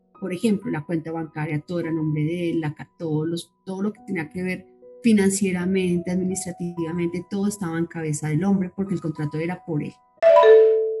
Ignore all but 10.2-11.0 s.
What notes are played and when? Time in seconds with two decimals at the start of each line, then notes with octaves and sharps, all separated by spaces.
10.23 E5
10.29 D5
10.36 B5
10.43 A4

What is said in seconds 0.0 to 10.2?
Por ejemplo, la cuenta bancaria, todo era nombre de él, la, todo, los, todo lo que tenía que ver financieramente, administrativamente, todo estaba en cabeza del hombre porque el contrato era por él